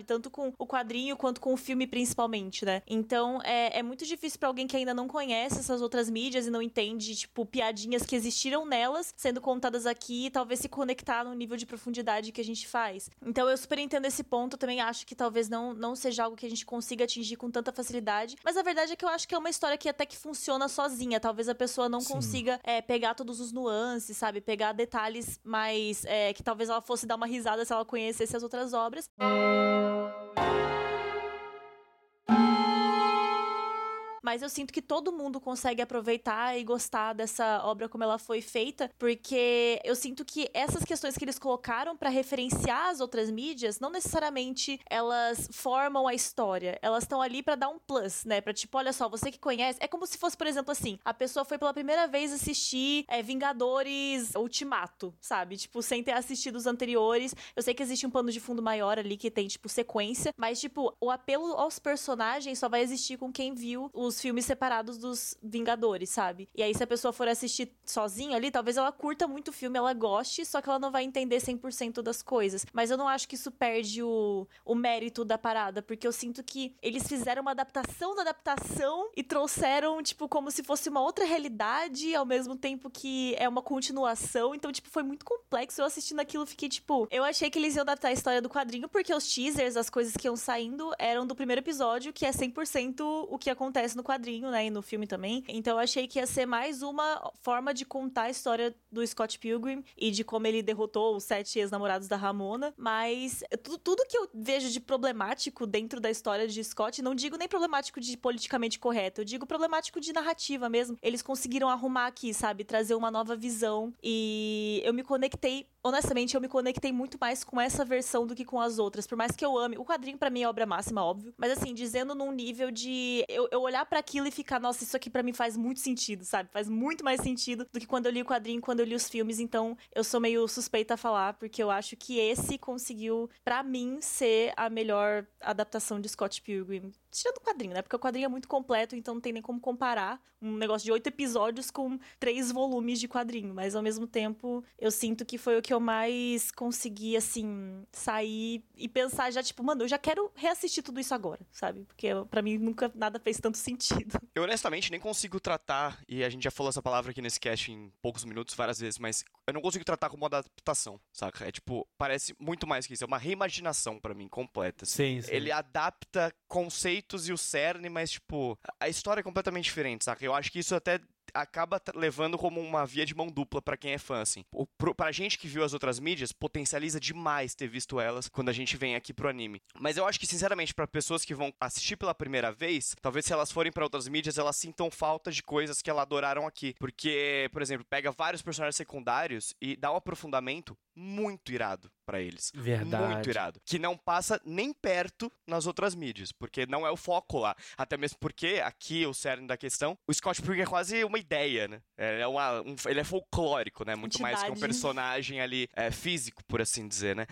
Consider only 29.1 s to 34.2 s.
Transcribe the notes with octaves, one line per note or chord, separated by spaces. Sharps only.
G#3 C4
D2 C4 F#4 G#4 A4 F5 A#5
A3 A#3 G#4 A4 C6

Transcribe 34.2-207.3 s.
Mas eu sinto que todo mundo consegue aproveitar e gostar dessa obra como ela foi feita, porque eu sinto que essas questões que eles colocaram para referenciar as outras mídias, não necessariamente elas formam a história. Elas estão ali para dar um plus, né? Pra tipo, olha só, você que conhece. É como se fosse, por exemplo, assim: a pessoa foi pela primeira vez assistir é, Vingadores Ultimato, sabe? Tipo, sem ter assistido os anteriores. Eu sei que existe um pano de fundo maior ali que tem, tipo, sequência, mas, tipo, o apelo aos personagens só vai existir com quem viu os filmes separados dos Vingadores, sabe? E aí, se a pessoa for assistir sozinha ali, talvez ela curta muito o filme, ela goste, só que ela não vai entender 100% das coisas. Mas eu não acho que isso perde o, o mérito da parada, porque eu sinto que eles fizeram uma adaptação da adaptação e trouxeram, tipo, como se fosse uma outra realidade, ao mesmo tempo que é uma continuação. Então, tipo, foi muito complexo. Eu assistindo aquilo, fiquei, tipo, eu achei que eles iam adaptar a história do quadrinho, porque os teasers, as coisas que iam saindo, eram do primeiro episódio, que é 100% o que acontece no quadrinho, né? E no filme também. Então, eu achei que ia ser mais uma forma de contar a história do Scott Pilgrim e de como ele derrotou os sete ex-namorados da Ramona. Mas tudo, tudo que eu vejo de problemático dentro da história de Scott, não digo nem problemático de politicamente correto, eu digo problemático de narrativa mesmo. Eles conseguiram arrumar aqui, sabe? Trazer uma nova visão. E eu me conectei honestamente, eu me conectei muito mais com essa versão do que com as outras. Por mais que eu ame. O quadrinho para mim é obra máxima, óbvio. Mas assim, dizendo num nível de eu, eu olhar para aquilo e ficar, nossa, isso aqui para mim faz muito sentido, sabe? Faz muito mais sentido do que quando eu li o quadrinho, quando eu li os filmes. Então, eu sou meio suspeita a falar, porque eu acho que esse conseguiu, para mim, ser a melhor adaptação de Scott Pilgrim tirando o quadrinho, né? Porque o quadrinho é muito completo, então não tem nem como comparar um negócio de oito episódios com três volumes de quadrinho. Mas ao mesmo tempo, eu sinto que foi o que eu mais consegui, assim, sair e pensar já, tipo, mano, eu já quero reassistir tudo isso agora, sabe? Porque para mim nunca nada fez tanto sentido. Eu honestamente nem consigo tratar, e a gente já falou essa palavra aqui nesse cast em poucos minutos, várias vezes, mas eu não consigo tratar como uma adaptação, saca? É tipo, parece muito mais que isso. É uma reimaginação para mim completa. Assim. Sim, sim. Ele adapta conceitos e o cerne, mas, tipo, a história é completamente diferente, saca? Eu acho que isso até acaba levando como uma via de mão dupla para quem é fã, assim. O, pro, pra gente que viu as outras mídias, potencializa demais ter visto elas quando a gente vem aqui pro anime. Mas eu acho que, sinceramente, para pessoas que vão assistir pela primeira vez, talvez se elas forem para outras mídias, elas sintam falta de coisas que elas adoraram aqui. Porque, por exemplo, pega vários personagens secundários e dá um aprofundamento muito irado para eles. Verdade. Muito irado. Que não passa nem perto nas outras mídias, porque não é o foco lá. Até mesmo porque, aqui, o cerne da questão, o Scott Pilgrim é quase uma ideia, né? É uma, um, ele é folclórico, né? Muito Entidade. mais que um personagem ali é, físico, por assim dizer, né?